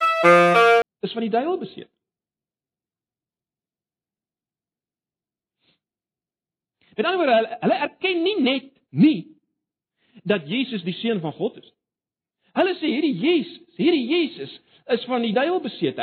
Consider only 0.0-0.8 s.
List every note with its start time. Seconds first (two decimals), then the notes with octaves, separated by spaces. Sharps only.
0.01 E5
0.23 F3
0.55 A#3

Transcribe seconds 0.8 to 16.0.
is van die duiwel beseer. Met ander woorde, hulle, hulle erken nie net nie dat Jesus die seun van God is. Hulle sê hierdie Jesus, hierdie Jesus is van die duiwel besete.